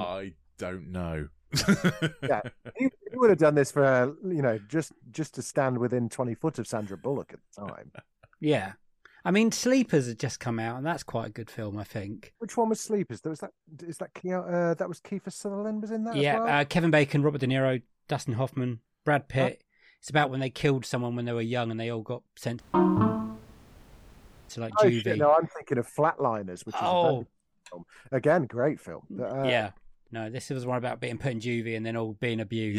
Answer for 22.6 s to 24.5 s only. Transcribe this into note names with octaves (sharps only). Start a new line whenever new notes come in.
F#3 D#4 F4
A2 A3